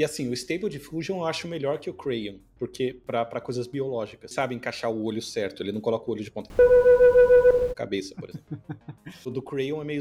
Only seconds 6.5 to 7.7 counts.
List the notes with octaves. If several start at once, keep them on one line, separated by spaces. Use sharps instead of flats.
B4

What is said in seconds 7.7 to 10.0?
cabeça, por exemplo. o do Crayon é meio